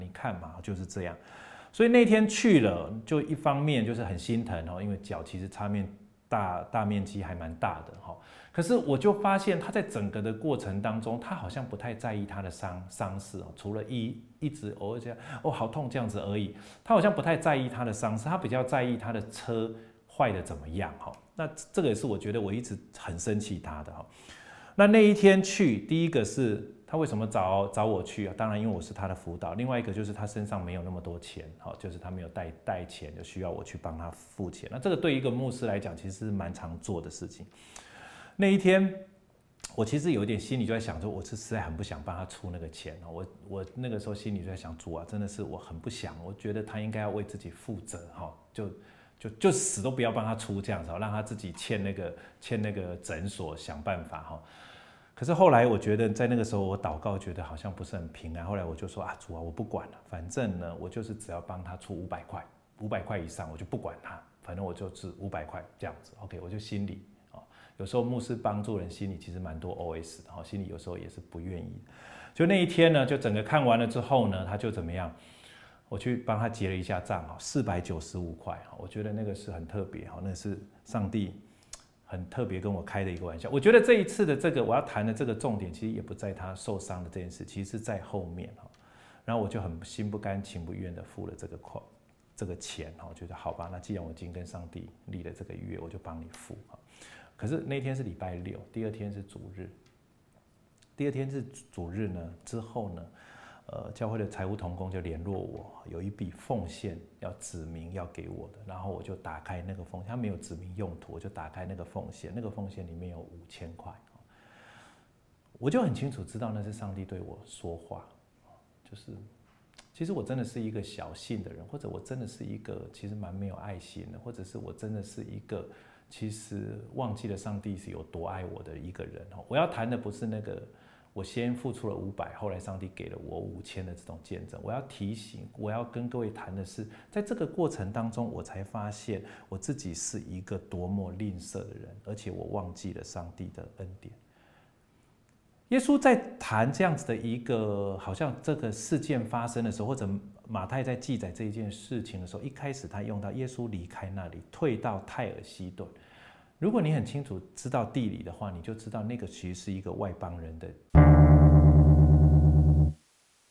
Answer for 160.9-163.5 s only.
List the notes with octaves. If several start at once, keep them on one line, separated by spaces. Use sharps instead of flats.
D#2 D3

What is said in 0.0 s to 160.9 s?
你看嘛，就是这样。所以那天去了，就一方面就是很心疼哦，因为脚其实擦面大大面积还蛮大的哈。可是我就发现他在整个的过程当中，他好像不太在意他的伤伤势哦，除了一一直偶尔这样哦好痛这样子而已。他好像不太在意他的伤势，他比较在意他的车坏的怎么样哈。那这个也是我觉得我一直很生气他的哈。那那一天去，第一个是他为什么找找我去啊？当然，因为我是他的辅导。另外一个就是他身上没有那么多钱，好，就是他没有带带钱，就需要我去帮他付钱。那这个对一个牧师来讲，其实是蛮常做的事情。那一天，我其实有点心里就在想说，我是实在很不想帮他出那个钱。我我那个时候心里就在想，主啊，真的是我很不想，我觉得他应该要为自己负责，哈，就。就就死都不要帮他出这样子，让他自己欠那个欠那个诊所想办法哈。可是后来我觉得在那个时候我祷告，觉得好像不是很平安。后来我就说啊，主啊，我不管了，反正呢，我就是只要帮他出五百块，五百块以上我就不管他。反正我就值五百块这样子，OK，我就心里啊，有时候牧师帮助人，心里其实蛮多 OS 的哈，心里有时候也是不愿意。就那一天呢，就整个看完了之后呢，他就怎么样？我去帮他结了一下账哈，四百九十五块哈，我觉得那个是很特别哈，那是上帝很特别跟我开的一个玩笑。我觉得这一次的这个我要谈的这个重点，其实也不在他受伤的这件事，其实是在后面哈。然后我就很心不甘情不愿的付了这个款，这个钱哈，我觉得好吧，那既然我已经跟上帝立了这个约，我就帮你付哈。可是那天是礼拜六，第二天是主日，第二天是主日呢之后呢？呃，教会的财务同工就联络我，有一笔奉献要指明要给我的，然后我就打开那个奉献，他没有指明用途，我就打开那个奉献，那个奉献里面有五千块，我就很清楚知道那是上帝对我说话，就是其实我真的是一个小信的人，或者我真的是一个其实蛮没有爱心的，或者是我真的是一个其实忘记了上帝是有多爱我的一个人。我要谈的不是那个。我先付出了五百，后来上帝给了我五千的这种见证。我要提醒，我要跟各位谈的是，在这个过程当中，我才发现我自己是一个多么吝啬的人，而且我忘记了上帝的恩典。耶稣在谈这样子的一个，好像这个事件发生的时候，或者马太在记载这一件事情的时候，一开始他用到耶稣离开那里，退到泰尔西顿。如果你很清楚知道地理的话，你就知道那个其实是一个外邦人的。